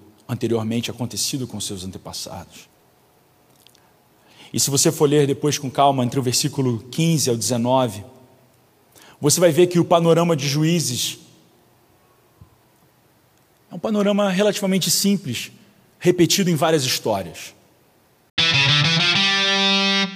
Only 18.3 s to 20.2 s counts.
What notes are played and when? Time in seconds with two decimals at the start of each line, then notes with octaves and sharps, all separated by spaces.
18.39 E3
18.54 C#3
18.69 D3
18.85 E3
19.00 F3
19.15 G3